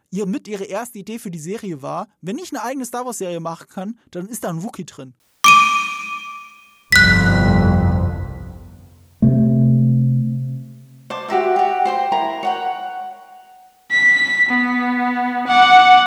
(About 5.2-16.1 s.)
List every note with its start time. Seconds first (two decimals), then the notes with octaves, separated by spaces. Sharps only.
5.44 D6 D7 D#7
6.92 G1 C2 F2 F#6 B6
9.22 C3 A3
11.10 C5 A5 D6
11.28 F#4 G4 A#4 E5
11.56 F#4 G4
11.85 C5 G5 C6
12.12 E4 A#4 A#5
12.43 C#5 F#5 G5
13.91 B6
14.49 B3
15.47 F#5 D6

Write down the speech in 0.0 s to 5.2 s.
Ihr mit ihre erste Idee für die Serie war, wenn ich eine eigene Star Wars Serie machen kann, dann ist da ein Wookie drin.